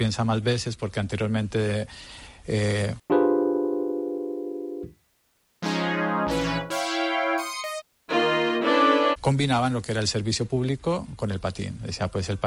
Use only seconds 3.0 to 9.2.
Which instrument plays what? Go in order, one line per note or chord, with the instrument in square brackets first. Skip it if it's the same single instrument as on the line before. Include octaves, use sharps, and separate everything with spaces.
[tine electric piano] D4 F4 G4 G#4 B4 C5
[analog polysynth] F3 G#3 C#4 D#4 G#4
A#1 E3 C#4 B4
E4 C#5 F5 G5
C6 D#6 C#7
D#5
[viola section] D#3 A#3 F4 D#5 C6
C#4 D4 E4 A4 B4 D5